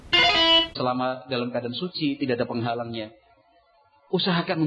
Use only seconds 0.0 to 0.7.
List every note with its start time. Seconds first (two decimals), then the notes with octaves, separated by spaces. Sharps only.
0.13 F4
0.19 B4
0.24 F5
0.29 G#4
0.34 E4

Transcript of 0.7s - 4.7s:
selama dalam keadaan suci tidak ada penghalangnya. Usahakan